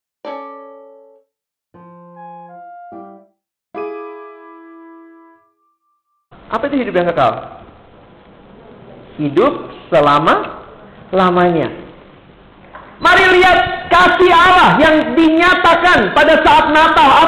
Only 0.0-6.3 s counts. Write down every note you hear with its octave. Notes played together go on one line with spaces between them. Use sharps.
C#4 A4 D5
F3
G#5
F5
G3 E4 G4
E4 G#4 F5 D6 D#7